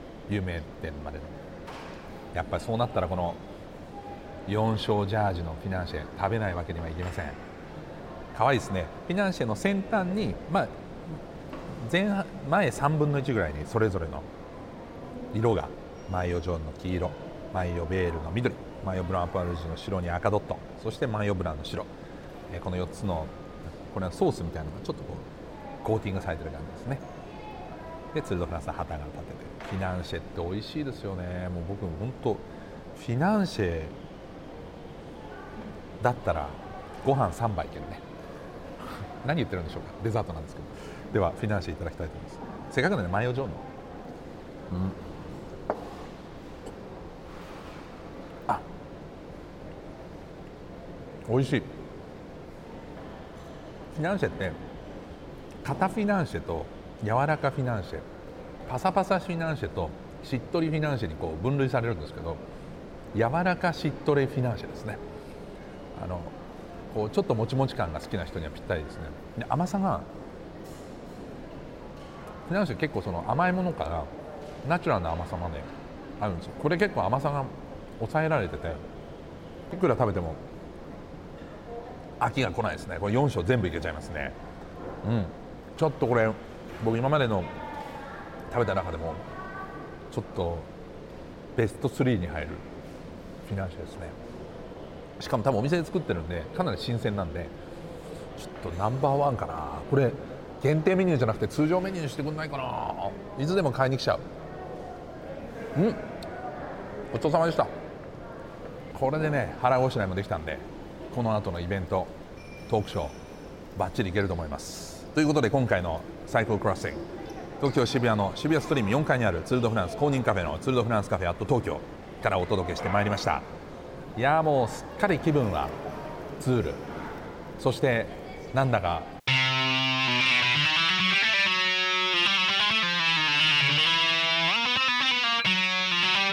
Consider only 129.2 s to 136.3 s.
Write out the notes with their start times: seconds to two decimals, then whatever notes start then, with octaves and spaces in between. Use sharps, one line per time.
129.28 C3
130.08 B2
130.20 C3
130.31 B2
130.42 B2
130.54 D3
130.65 D#3
130.76 E3
130.89 F#3
131.00 F#3
131.10 G3
131.22 A3
131.33 G3
131.46 F#3
132.13 F3
132.26 G3
132.37 F#3
132.48 G3
132.59 G#3
132.71 A3
132.83 F3
133.00 E3
133.17 D#3
133.28 D3
133.40 D#3
133.52 D3
133.60 C#3
133.68 D3
133.77 D#3
133.85 E3
134.55 A#3
134.65 B3
134.77 C4
134.88 B3
135.00 C4
135.11 B3
135.23 A#3
135.46 F#3
135.91 F3
136.02 F#3
136.15 G3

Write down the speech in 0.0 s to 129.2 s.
有名店までの。やっぱりそうなったらこの 4勝ジャージのフィナンシェ食べないわけにはいきません。可愛いですね。フィナンシェの先端にまあ 前前3分の1ぐらいにそれぞれの 色が。マイオジョーンの黄色マイオベールの緑マイオブランパルジュの白に赤ドットそしてマイオブランの白、えーこの4つの これはソースみたいなのがちょっとこうコーティングされてる感じですね。でツール・ド・フランスは旗が立ててフィナンシェって美味しいですよね。もう僕も本当フィナンシェだったら ご飯3杯いけるね。何言ってるんでしょうか。デザートなんですけど。ではフィナンシェいただきたいと思います。せっかくなんでマヨジョーの。うん。あ。美味しい。フィナンシェって硬フィナンシェと柔らかフィナンシェパサパサフィナンシェとしっとりフィナンシェにこう分類されるんですけど柔らかしっとりフィナンシェですね。あのこうちょっともちもち感が好きな人にはぴったりですね。で甘さがフィナンシェ結構その甘いものからナチュラルな甘さまであるんですよ。これ結構甘さが抑えられてていくら食べても飽きが来ないですね。これ4章全部いけちゃいますね。うん。ちょっとこれ僕今までの食べた中でもちょっと ベスト3に入る フィナンシェですね。しかも多分お店で作ってるんでかなり新鮮なんでちょっとナンバーワンかな。これ限定メニューじゃなくて通常メニューにしてくんないかな。いつでも買いに来ちゃう。うん。ごちそうさまでした。これでね腹ごしらえもできたんでこの後のイベントトークショーバッチリいけると思います。ということで今回のサイクルクロッシング 東京渋谷の渋谷ストリーム4階にあるツール・ド・フランス公認カフェのツール・ド・フランスカフェアット東京 からお届けしてまいりました。いやもうすっかり気分はツール。そしてなんだか